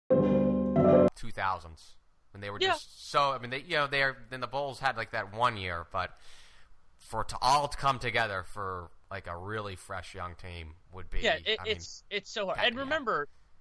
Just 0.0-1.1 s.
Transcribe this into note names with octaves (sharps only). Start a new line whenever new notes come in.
D2 D3 G3 B3 C5
F#2 D3 F#3 B3 E5
D5
C5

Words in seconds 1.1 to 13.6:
2000s when they were Yeah. just so. I mean, they you know they're then the Bulls had like that one year, but for to all to come together for like a really fresh young team would be. yeah, it, I mean, it's it's so hard. And remember,